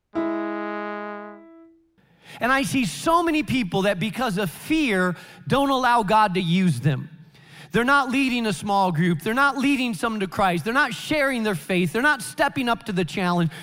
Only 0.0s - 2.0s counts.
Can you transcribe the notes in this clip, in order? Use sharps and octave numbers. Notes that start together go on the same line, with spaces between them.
G#3 E4